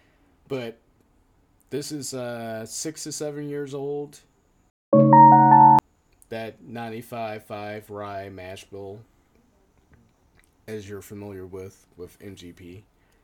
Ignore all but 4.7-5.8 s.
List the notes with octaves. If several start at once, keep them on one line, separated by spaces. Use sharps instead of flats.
C#3 A3 D#4 C#5
A#5
F#5
A5